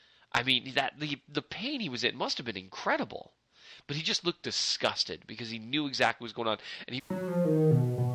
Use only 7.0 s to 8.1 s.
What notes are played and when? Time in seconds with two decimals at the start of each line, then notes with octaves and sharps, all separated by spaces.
7.10 F#3
7.27 F3
7.45 D#3
7.71 B2
7.98 B2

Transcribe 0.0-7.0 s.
I mean, that the the pain he was in must have been incredible. But he just looked disgusted because he knew exactly what was going on, and he